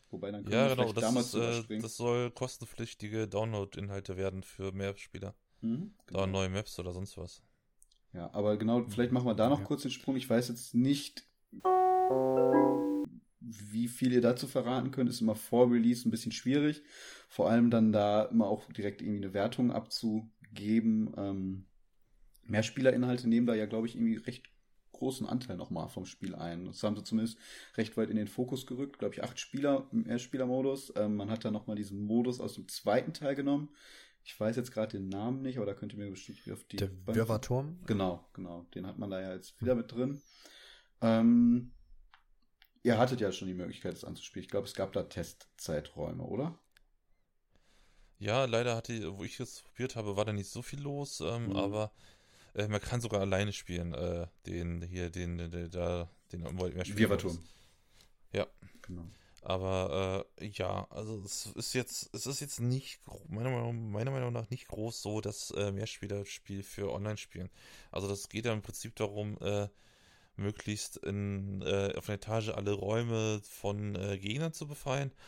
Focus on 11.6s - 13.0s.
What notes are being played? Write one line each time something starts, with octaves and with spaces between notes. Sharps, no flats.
F#4 C#6
C3
B4
D4 F4 F#4